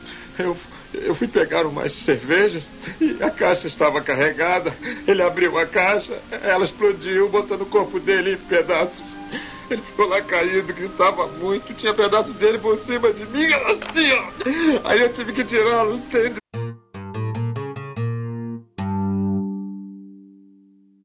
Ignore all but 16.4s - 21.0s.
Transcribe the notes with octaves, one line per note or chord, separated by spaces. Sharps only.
A#2
G2
A2
A#2
C#3
C#3
A#2
G2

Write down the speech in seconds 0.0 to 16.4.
eu eu fui pegar umas cervejas e a caixa estava carregada. Ele abriu a caixa, ela explodiu, botando o corpo dele em pedaços. Ele ficou lá caído, gritava muito, tinha pedaços dele por cima de mim, assim, ó. Aí eu tive que tirá-lo, entende?